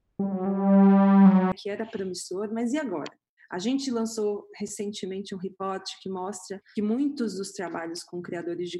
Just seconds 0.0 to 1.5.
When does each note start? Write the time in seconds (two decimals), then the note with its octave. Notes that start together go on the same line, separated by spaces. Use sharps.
0.19 G3
0.32 F#3
0.45 G3
1.26 F#3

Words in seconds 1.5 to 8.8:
Que era promissor, mas e agora? A gente lançou recentemente um report que mostra que muitos dos trabalhos com criadores de